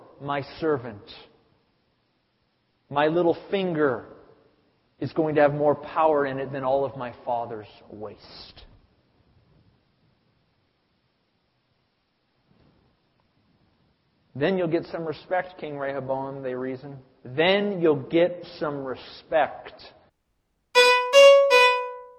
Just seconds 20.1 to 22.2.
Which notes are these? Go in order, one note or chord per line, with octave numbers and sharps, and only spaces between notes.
B4
C#5
B4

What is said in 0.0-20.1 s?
my servant. My little finger is going to have more power in it than all of my father's waist. Then you'll get some respect, King Rehoboam, they reason. Then you'll get some respect